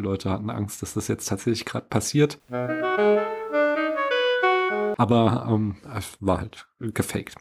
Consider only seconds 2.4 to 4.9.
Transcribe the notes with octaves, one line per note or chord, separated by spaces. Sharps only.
B2
D#4
F#4
G#3
A4
D4
D#4
C#5
B4
F#4
G#3